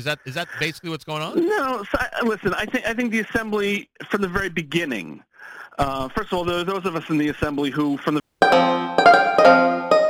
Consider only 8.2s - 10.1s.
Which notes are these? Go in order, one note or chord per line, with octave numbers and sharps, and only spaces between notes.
G5
F3 C4
G5
F5
G5
D#5
F3 C4 F5
D#5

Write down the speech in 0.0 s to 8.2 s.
Is that is that basically what's going on? No, so, I- listen. I think I think the assembly from the very beginning. Uh, first of all, there are those of us in the assembly who, from the